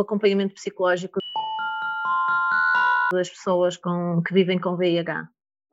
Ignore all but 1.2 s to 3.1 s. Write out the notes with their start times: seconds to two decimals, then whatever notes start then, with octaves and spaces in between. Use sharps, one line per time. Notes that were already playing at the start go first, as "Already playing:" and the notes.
Already playing: F#7
1.36 A5
1.59 F6
1.82 F6
2.05 C6
2.28 F6
2.51 F#6
2.75 B5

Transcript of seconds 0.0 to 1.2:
acompanhamento psicológico